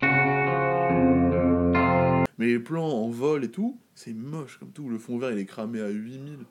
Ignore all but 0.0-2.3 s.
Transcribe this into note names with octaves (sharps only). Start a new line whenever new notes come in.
C#3 F#4
F3
F2
F2
C3 F4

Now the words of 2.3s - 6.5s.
Mais les plans en vol et tout, c'est moche comme tout. Le fond vert il est cramé à 8000.